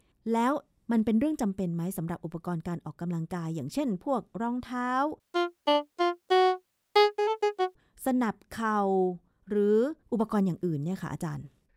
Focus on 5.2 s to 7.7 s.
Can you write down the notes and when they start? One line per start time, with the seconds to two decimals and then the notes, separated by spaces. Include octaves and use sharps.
5.35 F4
5.67 D4
6.00 F4
6.31 F#4
6.96 G#4
7.18 G#4
7.27 A4
7.43 G#4
7.59 F#4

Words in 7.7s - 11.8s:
สนับเข่าหรืออุปกรณ์อย่างอื่นเนี่ยค่ะอาจารย์